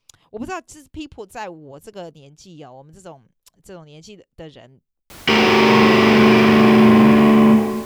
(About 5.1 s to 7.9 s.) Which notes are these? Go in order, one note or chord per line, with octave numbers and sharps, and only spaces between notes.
A3 F#4 G4 A4 A#4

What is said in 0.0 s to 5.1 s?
我不知道，就是 people 在我这个年纪哦，我们这种 这种年纪的的人，